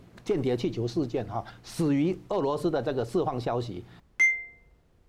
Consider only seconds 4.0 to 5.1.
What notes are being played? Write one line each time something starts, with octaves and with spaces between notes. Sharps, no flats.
C7